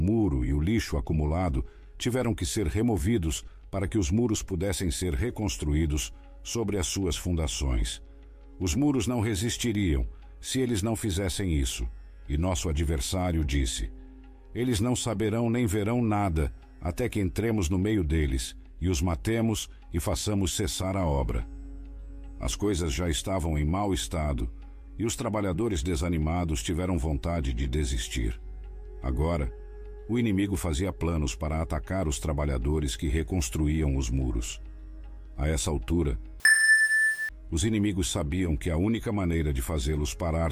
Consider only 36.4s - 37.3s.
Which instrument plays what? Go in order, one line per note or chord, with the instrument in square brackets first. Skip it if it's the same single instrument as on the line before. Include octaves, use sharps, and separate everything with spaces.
[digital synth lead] A6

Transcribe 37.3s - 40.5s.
os inimigos sabiam que a única maneira de fazê-los parar